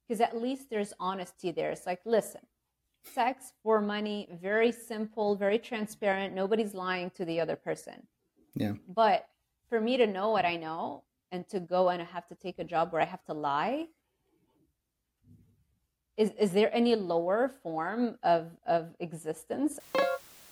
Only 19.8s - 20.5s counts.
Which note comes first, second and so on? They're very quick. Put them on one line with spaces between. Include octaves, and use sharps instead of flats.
C5 C#5 F5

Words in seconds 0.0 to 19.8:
Because at least there's honesty there. It's like, listen, sex for money, very simple, very transparent. Nobody's lying to the other person. yeah But for me to know what I know and to go and have to take a job where I have to lie, is, is there any lower form of, of existence?